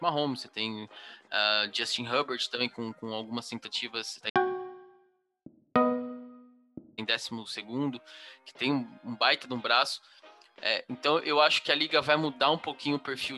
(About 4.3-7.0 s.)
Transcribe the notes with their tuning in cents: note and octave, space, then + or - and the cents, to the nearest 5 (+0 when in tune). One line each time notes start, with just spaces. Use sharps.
F#4 +0 G5 +15
B3 +0 A#4 +40 D#5 +0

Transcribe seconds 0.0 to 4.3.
Mahomes, você tem uh, Justin Herbert também com, com algumas tentativas, está